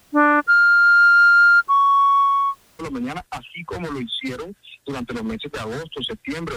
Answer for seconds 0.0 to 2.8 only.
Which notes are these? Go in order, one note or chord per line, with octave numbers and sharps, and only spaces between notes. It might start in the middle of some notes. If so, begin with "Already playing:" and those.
D4
F6
C#6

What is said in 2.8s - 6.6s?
de la mañana, así como lo hicieron durante los meses de agosto, septiembre,